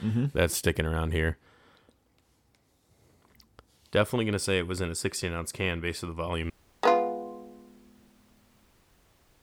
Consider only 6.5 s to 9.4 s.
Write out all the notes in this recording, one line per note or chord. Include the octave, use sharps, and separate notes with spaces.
G#3 B3 F4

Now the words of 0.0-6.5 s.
that's sticking around here. Definitely going to say it was in a 16 ounce can based on the volume